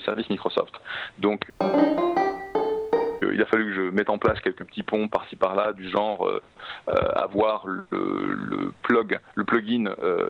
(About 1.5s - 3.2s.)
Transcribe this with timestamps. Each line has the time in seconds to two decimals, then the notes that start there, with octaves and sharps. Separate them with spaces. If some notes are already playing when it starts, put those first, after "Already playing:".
1.60 G3
1.74 D4
1.78 D#4
1.98 F4
2.16 G4
2.55 A4
2.93 A#4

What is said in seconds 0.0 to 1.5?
services Microsoft. Donc